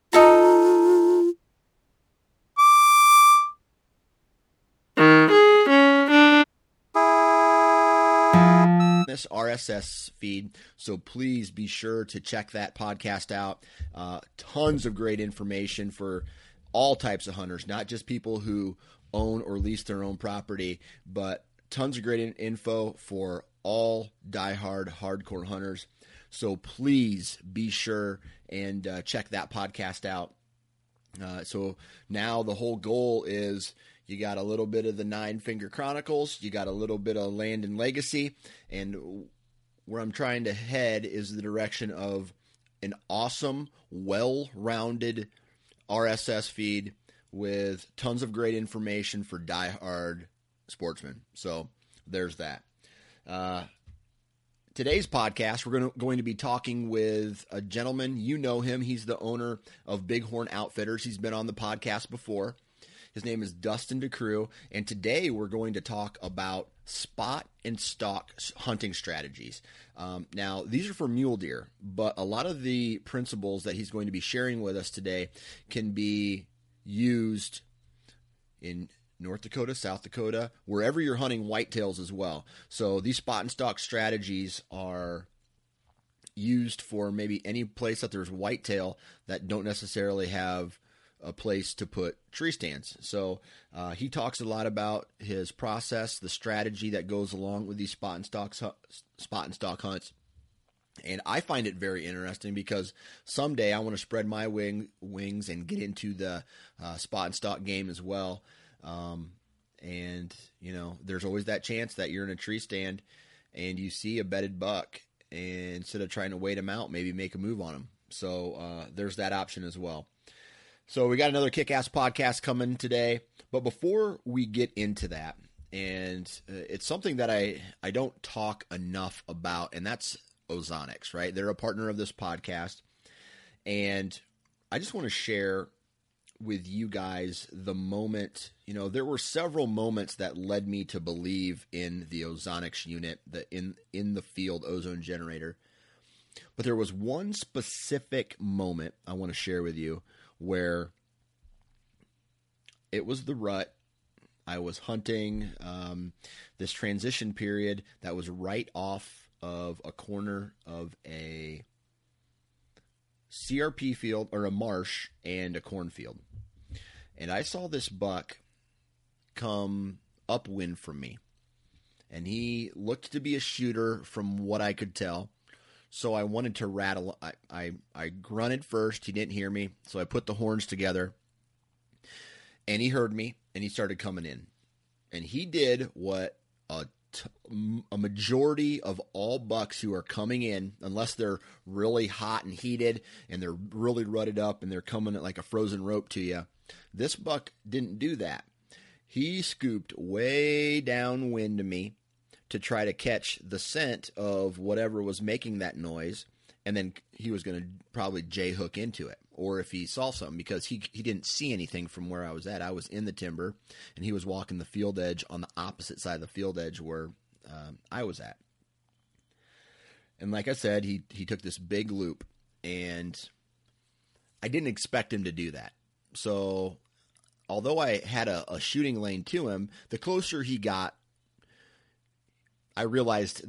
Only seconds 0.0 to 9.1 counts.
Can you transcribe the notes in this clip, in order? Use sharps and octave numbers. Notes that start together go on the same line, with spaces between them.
D#4 F4 A4 A#5
D6
D#3
G#4
C#4
D4
E4 G#4
F3
E6